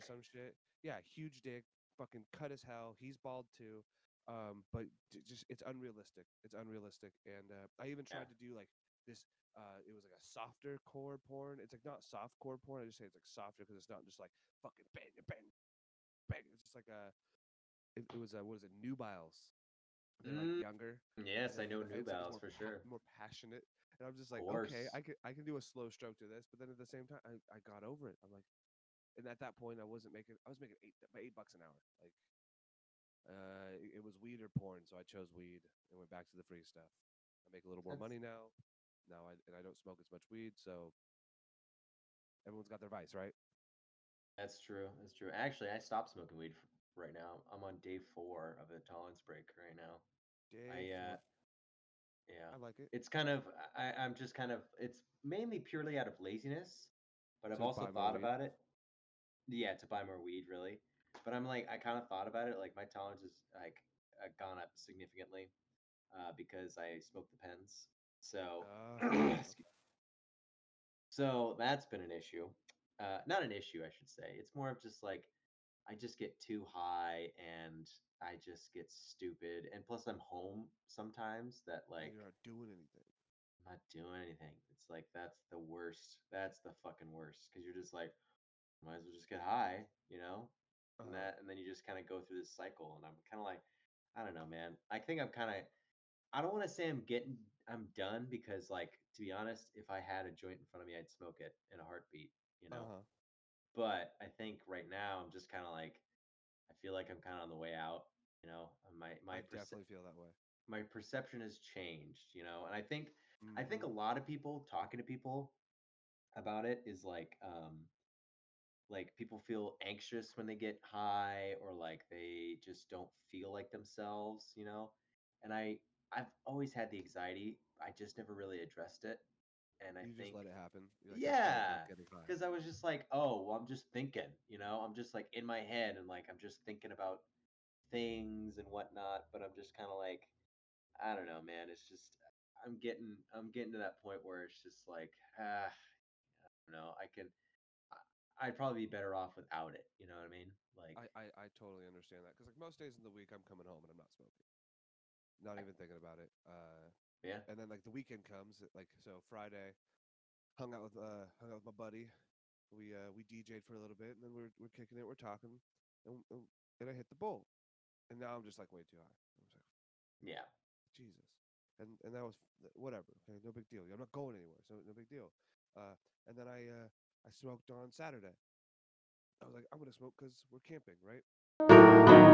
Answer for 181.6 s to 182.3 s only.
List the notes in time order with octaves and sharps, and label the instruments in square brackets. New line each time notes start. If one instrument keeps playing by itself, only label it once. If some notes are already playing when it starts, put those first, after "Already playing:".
Already playing: [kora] D#4
A2 F#3 A#3 A#4
D#3 F#3 B3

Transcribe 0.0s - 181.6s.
some shit. Yeah, huge dick, fucking cut as hell. He's bald too um but just it's unrealistic it's unrealistic and uh, i even tried Yeah. to do like this uh it was like a softer core porn it's like not soft core porn i just say it's like softer because it's not just like fucking bang bang bang it's just like a it, it was a what is it nubiles they're Mm, like younger yes i know nubiles for pa- sure more passionate and i'm just like okay i can i can do a slow stroke to this but then at the same time i, I got over it i'm like and at that point i wasn't making i was making eight eight bucks an hour like uh it, it was weed or porn so i chose weed and went back to the free stuff i make a little more That's- money now now i and i don't smoke as much weed so everyone's got their vice right That's true. That's true. Actually, I stopped smoking weed f- right now. I'm on day four of the tolerance break right now. I Day uh, yeah. i like it It's kind of I, I'm just kind of it's mainly purely out of laziness, but I've also buy more thought weed? about it. Yeah, to buy more weed, really. But I'm like I kind of thought about it. Like my tolerance is like uh, gone up significantly uh, because I smoke the pens. So. Excuse- So that's been an issue. Uh, not an issue, I should say. It's more of just like I just get too high and I just get stupid. And plus, I'm home sometimes that like you're not doing anything I'm not doing anything. It's like that's the worst. That's the fucking worst because you're just like, might as well just get high, you know? And Uh-huh. that, and then you just kind of go through this cycle. And I'm kind of like, I don't know, man. I think I'm kind of. I don't want to say I'm getting. I'm done because, like, to be honest, if I had a joint in front of me, I'd smoke it in a heartbeat, you know. uh-huh But I think right now I'm just kind of like, I feel like I'm kind of on the way out, you know. uh, My my i perce- definitely feel that way my perception has changed, you know. And I think I think a Mhm. lot of people talking to people about it is like um like people feel anxious when they get high or like they just don't feel like themselves, you know? And I I've always had the anxiety. I just never really addressed it. And I you think just let it happen like, "That's part of Yeah, because I was just like, oh, well, I'm just thinking, you know, I'm just like in my head and like I'm just thinking about things and whatnot, but I'm just kind of like, I don't know, man. It's just I'm getting I'm getting to that point where it's just like, ah, I don't know. I can, I'd probably be better off without it. You know what I mean? Like, I, I, I totally understand that because like most days in the week I'm coming home and I'm not smoking, not even thinking about it. Uh, yeah, and then like the weekend comes, like so Friday, hung out with uh hung out with my buddy. We uh we DJ'd for a little bit and then we're we're kicking it, we're talking, and and, I hit the bowl, and now I'm just like way too high. I was like yeah, Jesus, and and that was whatever. Okay, no big deal. I'm not going anywhere, so no big deal. Uh, and then I uh I smoked on Saturday. I was like, I'm gonna smoke because we're camping, right?